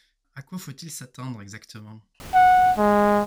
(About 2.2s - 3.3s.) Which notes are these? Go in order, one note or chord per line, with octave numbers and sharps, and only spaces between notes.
F#5
G#3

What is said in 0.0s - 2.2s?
à quoi faut-il s'attendre exactement?